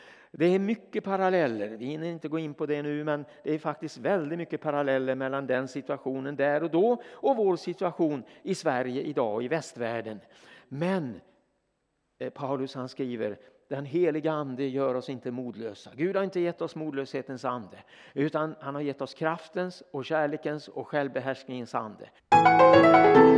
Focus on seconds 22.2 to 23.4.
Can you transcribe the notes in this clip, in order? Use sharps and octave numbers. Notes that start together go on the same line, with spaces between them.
A2 E3 G#5
F#5
C5
A2 E3 C#5
E5
F#5
G#4
C3 E3 A4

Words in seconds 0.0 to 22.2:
Det är mycket paralleller, vi hinner inte gå in på det nu, men det är faktiskt väldigt mycket paralleller mellan den situationen där och då och vår situation i Sverige idag, i västvärlden. Men eh, Paulus han skriver, den heliga ande gör oss inte modlösa. Gud har inte gett oss modlöshetens ande utan han har gett oss kraftens och kärlekens och självbehärskningens ande.